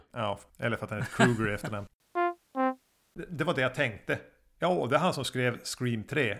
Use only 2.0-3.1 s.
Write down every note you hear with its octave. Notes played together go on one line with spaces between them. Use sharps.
F4
C4